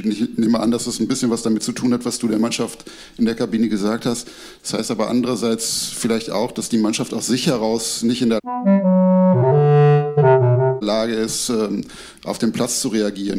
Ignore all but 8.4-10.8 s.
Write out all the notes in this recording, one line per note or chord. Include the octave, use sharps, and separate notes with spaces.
B3
G3
F#3
B2
C3
D3
D3
C3
B2
C3